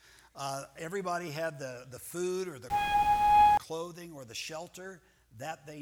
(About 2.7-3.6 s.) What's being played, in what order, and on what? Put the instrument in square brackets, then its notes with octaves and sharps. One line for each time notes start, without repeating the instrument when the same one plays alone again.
[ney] G#5
G#5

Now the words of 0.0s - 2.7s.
Uh, everybody had the, the food or the